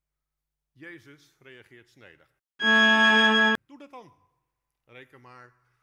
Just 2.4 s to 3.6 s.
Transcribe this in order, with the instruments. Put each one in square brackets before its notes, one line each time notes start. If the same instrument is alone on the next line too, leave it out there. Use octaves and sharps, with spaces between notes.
[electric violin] A3 G#6